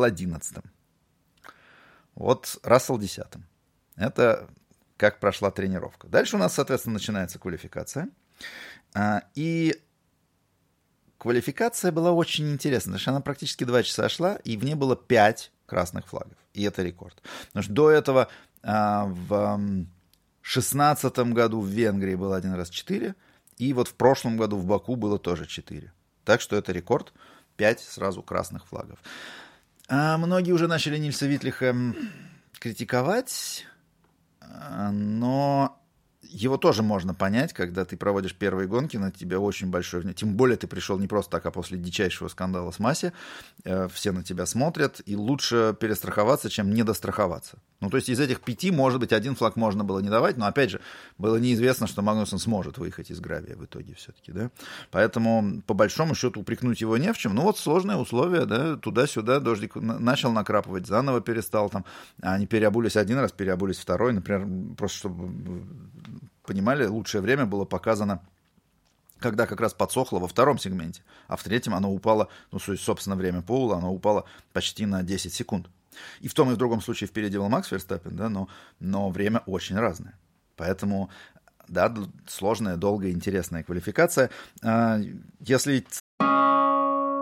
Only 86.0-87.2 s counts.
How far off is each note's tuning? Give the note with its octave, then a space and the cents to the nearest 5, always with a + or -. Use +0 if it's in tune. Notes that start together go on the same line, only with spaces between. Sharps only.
C#4 +0 D#5 +0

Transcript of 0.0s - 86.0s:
11-м. Вот Рассел 10-м. Это как прошла тренировка. Дальше у нас, соответственно, начинается квалификация. А, и квалификация была очень интересна, потому она практически два часа шла, и в ней было пять красных флагов. И это рекорд. Потому что до этого а, в шестнадцатом году в Венгрии было один раз четыре, и вот в прошлом году в Баку было тоже четыре. Так что это рекорд. Пять сразу красных флагов. А многие уже начали Нильса Витлиха критиковать но его тоже можно понять, когда ты проводишь первые гонки, на тебя очень большой внимание. Тем более ты пришел не просто так, а после дичайшего скандала с Масси. Э, все на тебя смотрят, и лучше перестраховаться, чем недостраховаться. Ну, то есть из этих пяти, может быть, один флаг можно было не давать, но, опять же, было неизвестно, что Магнусон сможет выехать из гравия в итоге все-таки, да. Поэтому, по большому счету, упрекнуть его не в чем. Ну, вот сложные условия, да, туда-сюда дождик начал накрапывать, заново перестал там. Они переобулись один раз, переобулись второй, например, просто чтобы понимали, лучшее время было показано когда как раз подсохло во втором сегменте, а в третьем оно упало, ну, собственно, время Поула, оно упало почти на 10 секунд. И в том и в другом случае впереди был Макс Верстаппин, да, но, но время очень разное. Поэтому да, сложная, долгая, интересная квалификация. А, если